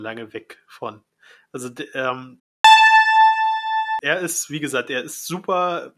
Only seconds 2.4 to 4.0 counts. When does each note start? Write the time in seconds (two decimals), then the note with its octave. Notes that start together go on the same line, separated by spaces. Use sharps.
2.64 A5